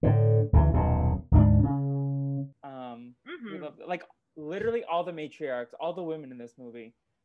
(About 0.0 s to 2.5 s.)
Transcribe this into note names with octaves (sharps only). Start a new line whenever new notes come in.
A2 D3
D2 C#3 E3
D#1 B1 F#2 B2
D2 G#2 D4
C#3